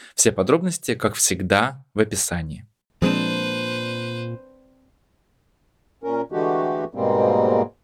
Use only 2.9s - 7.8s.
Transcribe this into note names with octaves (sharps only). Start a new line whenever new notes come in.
A#2 F3 G#3 C4 D4 B4 C5
A#2 C#4 A#4
D3 E3 G#3 A3 F#4 G4
G#2 B2 G3 G#3 A#3 C4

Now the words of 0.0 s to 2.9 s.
Все подробности, как всегда, в описании.